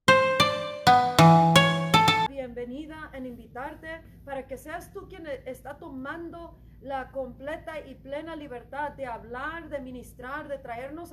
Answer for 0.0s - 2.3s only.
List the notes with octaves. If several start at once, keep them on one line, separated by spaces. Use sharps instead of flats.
C5
D5
B3
E3
C#5
A4
A4